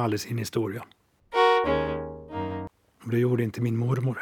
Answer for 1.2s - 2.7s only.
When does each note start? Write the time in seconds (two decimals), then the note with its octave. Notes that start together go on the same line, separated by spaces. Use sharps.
1.34 F#4 A#4
1.66 D#2 D#3 G#3 C#4
2.30 F#2 D#3 A#3 D#4